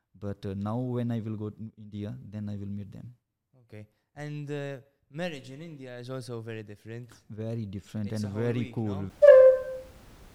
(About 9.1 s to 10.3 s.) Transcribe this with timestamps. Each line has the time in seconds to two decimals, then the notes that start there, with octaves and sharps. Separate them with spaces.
9.22 D5
9.28 C5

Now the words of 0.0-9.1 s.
but uh, now when i will go to india then i will meet them Okay, and uh, marriage in India is also very different. very different It's and very week, cool no?